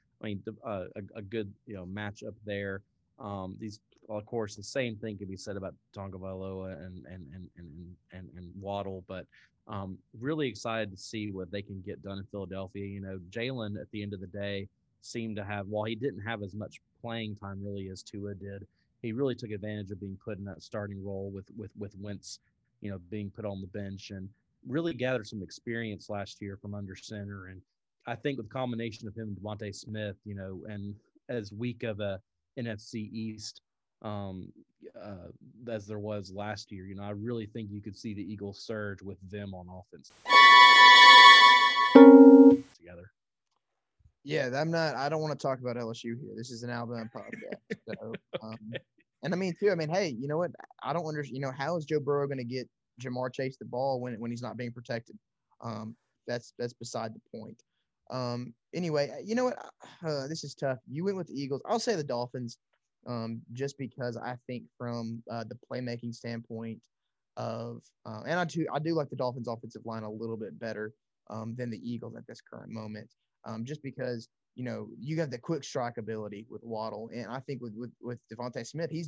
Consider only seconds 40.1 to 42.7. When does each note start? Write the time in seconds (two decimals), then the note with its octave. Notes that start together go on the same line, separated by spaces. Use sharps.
40.30 B5 C#6 A6
41.95 C4 C#4 A#4